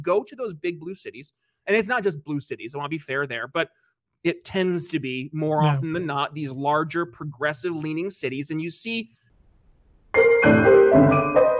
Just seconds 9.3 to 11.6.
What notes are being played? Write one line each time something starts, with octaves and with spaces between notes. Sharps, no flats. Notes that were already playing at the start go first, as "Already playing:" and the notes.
A#4 C5 C7
F1 A2 D4 F#6 G6 D#7
G4 A#4 C5
G1 C#2 C4 C#5 E5
D6 D#7
B4 C5 D#5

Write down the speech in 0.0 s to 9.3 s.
go to those big blue cities, and it's not just blue cities, I want to be fair there, but it tends to be more yeah. often than not these larger progressive leaning cities. And you see